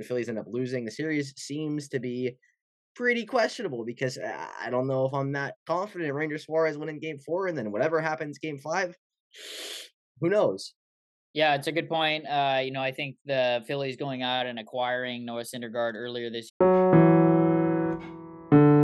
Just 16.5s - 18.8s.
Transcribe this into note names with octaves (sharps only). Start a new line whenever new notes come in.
F#3
E3
D3